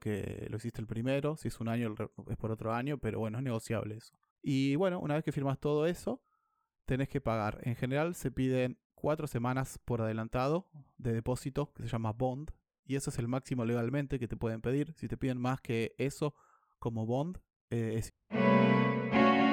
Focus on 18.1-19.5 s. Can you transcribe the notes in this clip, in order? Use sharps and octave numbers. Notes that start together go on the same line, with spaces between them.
C3 G3 A3 A#3 B4 C#5
D2 C#4 F#4 C#5 F5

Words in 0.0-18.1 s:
que lo hiciste el primero. Si es un año, es por otro año, pero bueno, es negociable eso. Y bueno, una vez que firmas todo eso, tenés que pagar. En general se piden cuatro semanas por adelantado de depósito, que se llama bond. Y eso es el máximo legalmente que te pueden pedir. Si te piden más que eso como bond, eh, es